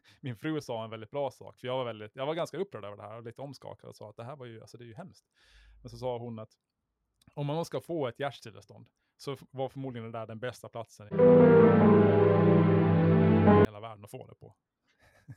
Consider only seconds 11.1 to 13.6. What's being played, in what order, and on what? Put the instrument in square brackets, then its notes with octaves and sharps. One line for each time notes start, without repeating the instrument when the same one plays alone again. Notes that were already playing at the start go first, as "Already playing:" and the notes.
Already playing: [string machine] G#2 E3 G3
[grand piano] B3
A#3
A3
G#3
[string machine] G2 E3 A3
[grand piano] G#3